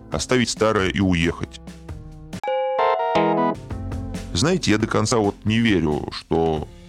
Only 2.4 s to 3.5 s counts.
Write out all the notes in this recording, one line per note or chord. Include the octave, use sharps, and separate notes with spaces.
C5 G#5
A4 A#4 C5 E5 F#5
A#4
E3 G#3
B3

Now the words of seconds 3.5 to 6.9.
Знаете, я до конца вот не верю, что